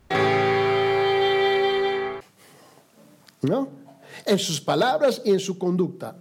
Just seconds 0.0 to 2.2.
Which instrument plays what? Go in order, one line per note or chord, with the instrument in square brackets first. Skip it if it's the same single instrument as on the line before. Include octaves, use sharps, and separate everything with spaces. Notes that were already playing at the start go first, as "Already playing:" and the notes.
[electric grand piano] A2 C#3 E3 [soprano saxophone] G4